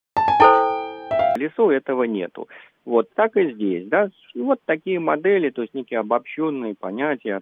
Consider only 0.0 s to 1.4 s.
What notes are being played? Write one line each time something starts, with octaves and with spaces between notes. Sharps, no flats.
A5
G#5
E4 A4 C5 G5
E5
F5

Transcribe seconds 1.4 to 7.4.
лесу, этого нету. Вот так и здесь, да, и вот такие модели, то есть некие обобщенные понятия о